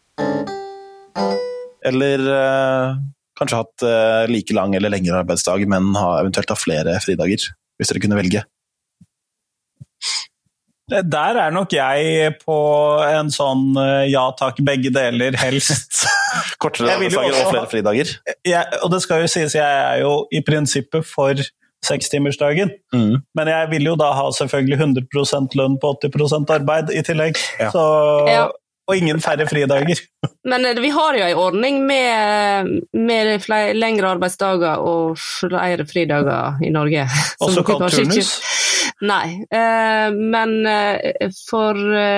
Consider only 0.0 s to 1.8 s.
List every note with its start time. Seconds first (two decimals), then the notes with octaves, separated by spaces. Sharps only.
0.18 C#2 G#2 D3
0.47 G4
1.16 F3 G3 B4
1.31 B4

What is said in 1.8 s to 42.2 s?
Eller eh, kanskje hatt eh, like lang eller lengre arbeidsdag, men ha, eventuelt ha flere fridager? Hvis dere kunne velge. Der er nok jeg på en sånn eh, ja takk, begge deler, helst. Kortere arbeidsdager og flere fridager? Jeg, og det skal jo sies, jeg er jo i prinsippet for sekstimersdagen. Mm. Men jeg vil jo da ha selvfølgelig 100% lønn på 80% arbeid i tillegg. Ja. Så, Ja. Og ingen færre fridager. Men eh, vi har jo en ordning med, med flere, lengre arbeidsdager og flere fridager i Norge. som Også kalt turnus. Nei, eh, men eh, for